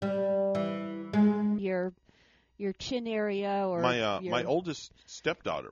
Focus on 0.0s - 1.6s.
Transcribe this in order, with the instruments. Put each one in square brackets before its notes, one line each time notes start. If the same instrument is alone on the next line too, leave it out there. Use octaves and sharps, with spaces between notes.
[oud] G3
E3
G#3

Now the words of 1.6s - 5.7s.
your your chin area or my uh, your, my oldest stepdaughter.